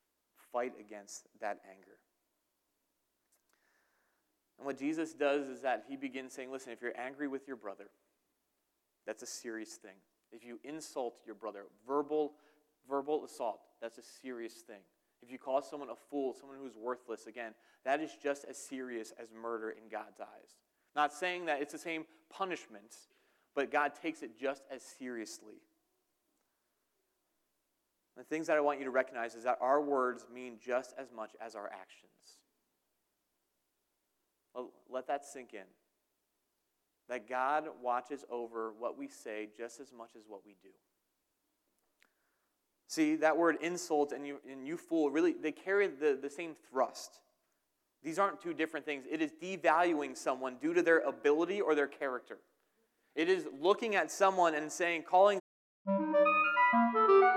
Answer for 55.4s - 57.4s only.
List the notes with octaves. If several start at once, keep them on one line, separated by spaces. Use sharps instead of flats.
G3
D#4
D5
D#6
F6
B5
A#3
A4
G4
F#5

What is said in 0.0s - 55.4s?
fight against that anger. And what Jesus does is that he begins saying, listen, if you're angry with your brother, that's a serious thing. If you insult your brother, verbal, verbal assault, that's a serious thing. If you call someone a fool, someone who's worthless, again, that is just as serious as murder in God's eyes. Not saying that it's the same punishment, but God takes it just as seriously. The things that I want you to recognize is that our words mean just as much as our actions. Oh, let that sink in. That God watches over what we say just as much as what we do. See, that word insult and you, and you fool, really, they carry the, the same thrust. These aren't two different things. It is devaluing someone due to their ability or their character. It is looking at someone and saying, calling